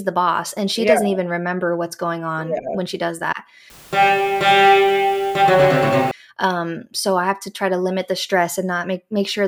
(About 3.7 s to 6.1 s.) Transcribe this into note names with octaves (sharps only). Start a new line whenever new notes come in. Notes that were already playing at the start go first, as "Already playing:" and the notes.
G3
G3
G3
F#3
D3
C3
A2
C3